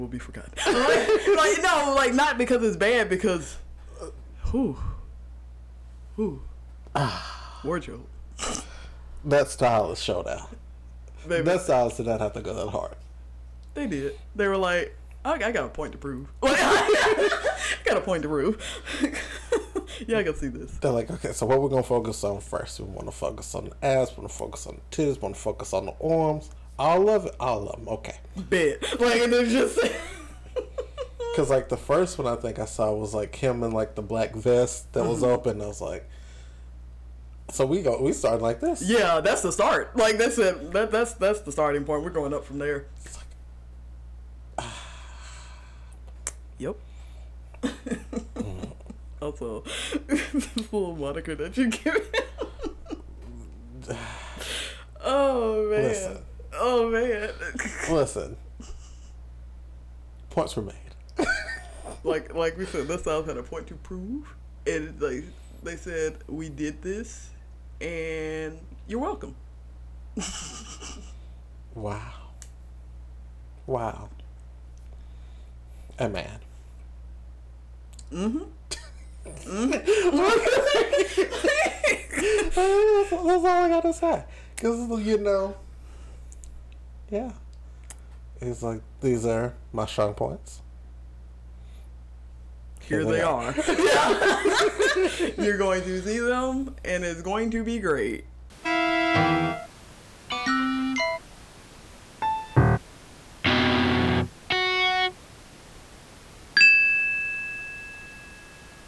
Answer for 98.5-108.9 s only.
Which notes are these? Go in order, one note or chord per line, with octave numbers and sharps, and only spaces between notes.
E4 E5 F5
E2 D#3 E3
F#5 B5 D6
C4 E6 F#6 A#6
E5 B5 C7
A5
D#1
F2 B2
F#4
G#6 E7